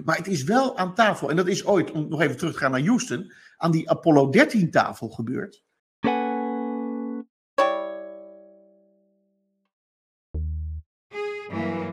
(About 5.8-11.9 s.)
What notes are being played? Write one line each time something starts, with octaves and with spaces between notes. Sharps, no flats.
A#3 C#4 A4 B4 F#5 G#5
G3 E4 C#5
D#2
G#4
G2 E3 F#3 A#3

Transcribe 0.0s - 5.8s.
Maar het is wel aan tafel. En dat is ooit, om nog even terug te gaan naar Houston, aan die Apollo 13 tafel gebeurd.